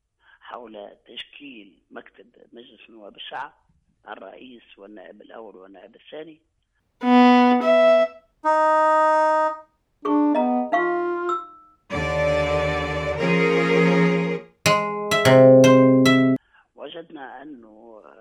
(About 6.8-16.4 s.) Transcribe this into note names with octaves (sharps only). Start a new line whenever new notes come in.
B3
E5
D#4
D4 G#4 C#6
B3 D#5 A#5
D#4 F4 F5 C#6
E6
D#2 D3 D5
F3 A#3 C#4 G#4 A#4
G#3
E5
C3
C5
E5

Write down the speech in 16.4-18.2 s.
وجدنا أنه